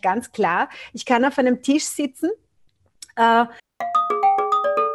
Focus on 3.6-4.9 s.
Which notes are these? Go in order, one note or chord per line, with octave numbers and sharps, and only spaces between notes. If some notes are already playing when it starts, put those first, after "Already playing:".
F5
D#6
G#4
G5
G#4
D#6
D5
A4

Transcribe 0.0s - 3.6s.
ganz klar, ich kann auf einem Tisch sitzen äh,